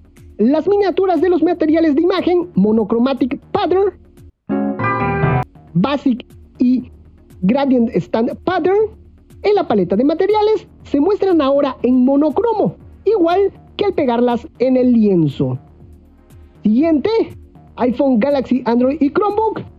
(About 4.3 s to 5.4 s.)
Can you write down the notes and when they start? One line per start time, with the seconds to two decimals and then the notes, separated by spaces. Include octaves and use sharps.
4.49 G#3 C#4 F#4
4.79 A#2 G4 C5 B5
5.00 D#2 G3 B3
5.23 F1 B2